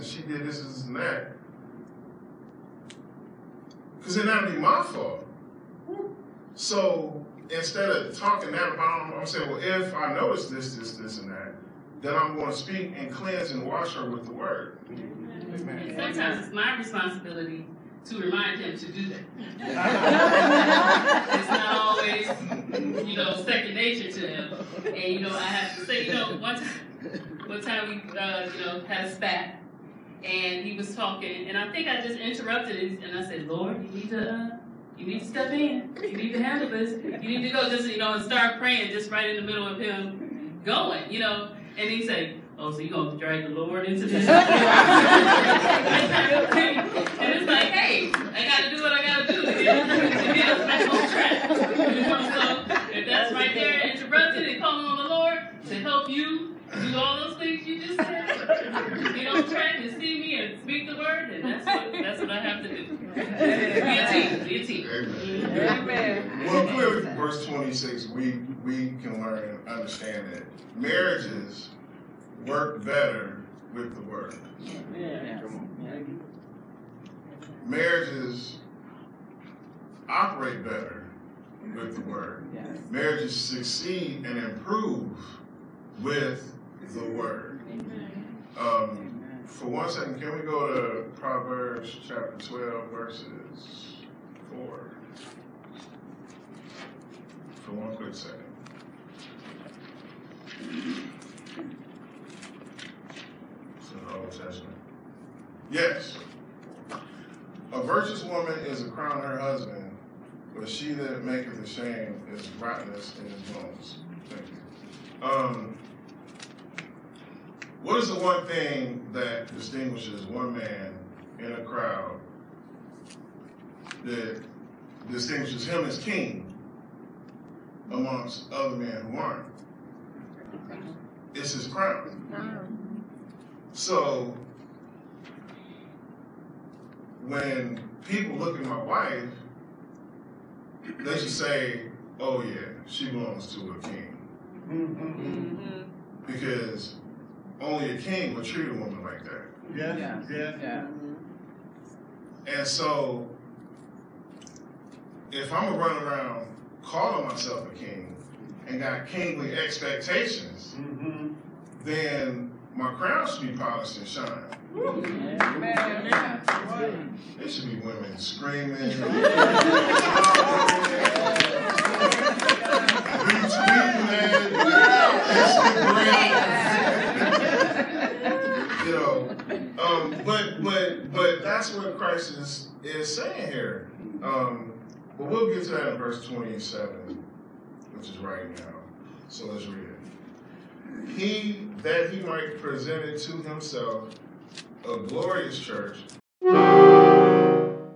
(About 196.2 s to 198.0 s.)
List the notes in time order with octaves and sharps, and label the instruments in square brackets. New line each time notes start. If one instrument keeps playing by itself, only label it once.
[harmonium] F#4
[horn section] C3 D#3 F#3 [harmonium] G4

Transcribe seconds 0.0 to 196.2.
she did this, this, and that. Because then that'd be my fault. So instead of talking that about them, I'm saying, well, if I notice this, this, this, and that, then I'm going to speak and cleanse and wash her with the word. And sometimes it's my responsibility to remind him to do that. it's not always, you know, second nature to him. And you know, I have to say, you know, one time, one time we, uh, you know, had a spat, and he was talking, and I think I just interrupted him, and I said, Lord, you need to, uh, you need to step in. You need to handle this. You need to go just, you know, and start praying just right in the middle of him going, you know. And he said, Oh, so you're gonna drag the Lord into this? and it's like, hey, I gotta do what I gotta do to get, to get us back on track. You know, so if that's right there interrupted and calling on the Lord to help you do all those things you just said, get on track and see me and speak the word, then that's what that's what I have to do. Be a team, be a team. Amen. Amen. Well, clearly, from verse 26, we, we can learn and understand that marriages work better with the word. Yes. Marriages operate better with the word. Yes. Marriages succeed and improve with the word. Um, for one second, can we go to Proverbs chapter 12, verses 4? For one quick second. It's in the Old Testament. Yes. A virtuous woman is a crown her husband, but she that maketh ashamed is rottenness in his bones. Thank you. Um, what is the one thing that distinguishes one man in a crowd that distinguishes him as king amongst other men who aren't? It's his crown. So when people look at my wife, they should say, "Oh yeah, she belongs to a king," Mm-hmm. because only a king would treat a woman like that. Yeah. yeah, Yeah. Yes. And so if I'm gonna run around calling myself a king and got kingly expectations, Mm-hmm. then my crown should be polished and shine. There should be women screaming, retweeting it, Instagram. you know, um, but but but that's what Christ is is saying here. Um, but we'll get to that in verse twenty-seven, which is right now. So let's read it. He that he might present it to himself a glorious church,